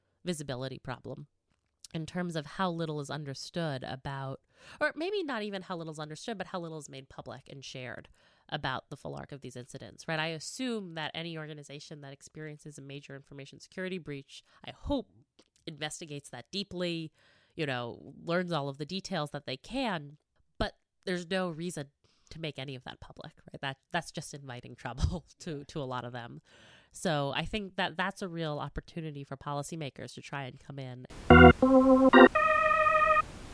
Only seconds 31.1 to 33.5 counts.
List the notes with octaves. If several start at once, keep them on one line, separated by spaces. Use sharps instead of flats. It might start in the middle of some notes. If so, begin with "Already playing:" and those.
E2 B3 F#4 F5
C4
B3 C4 F4 G4 A#5
D#5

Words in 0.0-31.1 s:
visibility problem in terms of how little is understood about, or maybe not even how little is understood, but how little is made public and shared about the full arc of these incidents, right? I assume that any organization that experiences a major information security breach, I hope, investigates that deeply, you know, learns all of the details that they can, but there's no reason to make any of that public, right? That that's just inviting trouble to to a lot of them. So I think that that's a real opportunity for policymakers to try and come in